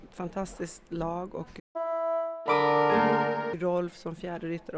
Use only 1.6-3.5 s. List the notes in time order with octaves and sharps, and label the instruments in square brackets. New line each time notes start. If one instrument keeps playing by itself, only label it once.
[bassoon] E4
[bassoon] D3 [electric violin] A#4 [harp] B5 D6 D#6
[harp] A3 A#3 G#4